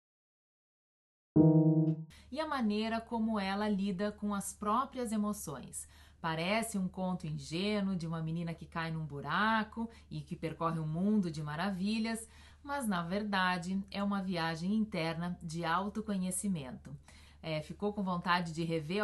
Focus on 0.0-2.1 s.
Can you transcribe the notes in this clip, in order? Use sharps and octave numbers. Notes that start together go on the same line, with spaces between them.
D#3 E3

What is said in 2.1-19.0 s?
e a maneira como ela lida com as próprias emoções. Parece um conto ingênuo de uma menina que cai num buraco e que percorre um mundo de maravilhas, mas na verdade é uma viagem interna de autoconhecimento. É, ficou com vontade de rever?